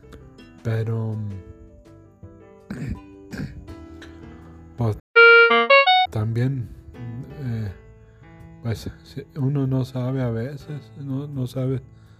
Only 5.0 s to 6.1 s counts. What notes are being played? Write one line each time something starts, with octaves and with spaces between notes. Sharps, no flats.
A#4
A#3
C#5
F#5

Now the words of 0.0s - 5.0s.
pero pues